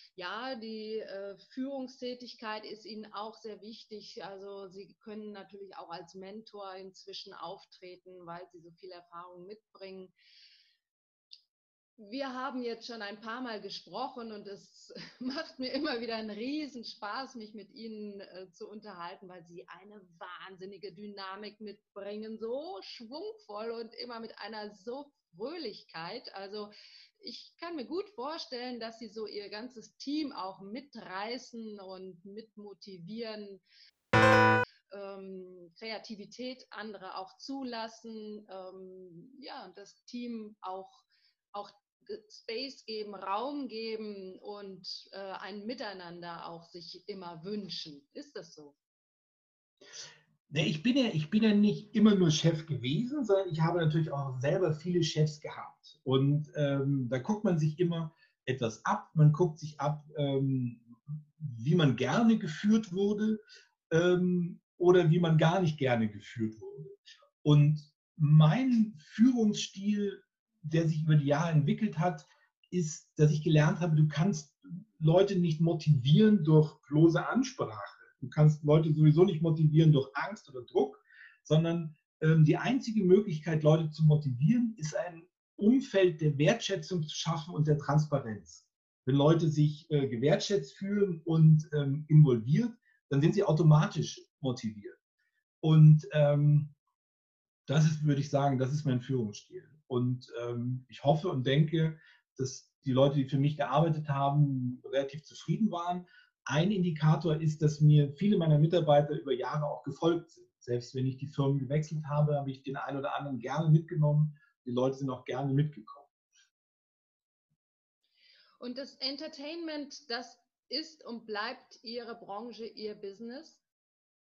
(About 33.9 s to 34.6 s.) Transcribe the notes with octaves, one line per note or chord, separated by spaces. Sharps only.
A2 B4
C5
B4